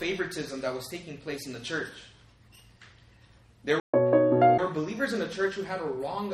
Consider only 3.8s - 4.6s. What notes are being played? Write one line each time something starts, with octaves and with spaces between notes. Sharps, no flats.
B2 C#5
D#4 C#5
B2
F5